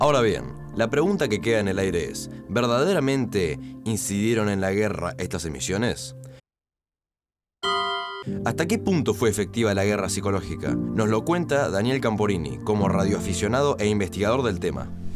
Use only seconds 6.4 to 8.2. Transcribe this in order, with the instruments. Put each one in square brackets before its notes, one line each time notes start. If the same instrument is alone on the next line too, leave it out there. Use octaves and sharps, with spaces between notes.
[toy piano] G4 D#6 [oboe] F5 [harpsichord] B5 C6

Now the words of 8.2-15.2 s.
¿Hasta qué punto fue efectiva la guerra psicológica? Nos lo cuenta Daniel Camporini, como radioaficionado e investigador del tema.